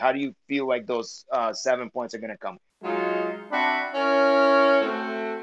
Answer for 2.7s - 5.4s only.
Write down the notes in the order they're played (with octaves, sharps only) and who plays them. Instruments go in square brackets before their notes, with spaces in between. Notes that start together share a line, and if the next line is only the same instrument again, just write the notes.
[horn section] F#3 G#3 D#4 F4
C4 D4 F#4 D5 E5 B5
C#4 E4 A#4 C#5
A3 C4 F#4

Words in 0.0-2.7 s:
How do you feel like those uh, seven points are going to come?